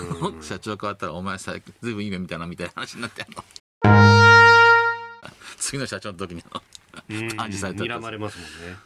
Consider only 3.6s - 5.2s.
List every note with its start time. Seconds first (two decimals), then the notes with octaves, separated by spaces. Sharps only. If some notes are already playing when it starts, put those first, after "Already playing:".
3.84 G#2 A#4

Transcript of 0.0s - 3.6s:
社長変わったらお前さ、ずいぶんいい目みたいなみたいな話になって